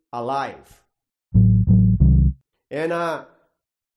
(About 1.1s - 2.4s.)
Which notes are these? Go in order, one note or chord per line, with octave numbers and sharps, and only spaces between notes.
A1 A2 F#3
A1 A2 F#3
C2 C3 D#3 F#3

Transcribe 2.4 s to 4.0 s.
And uh,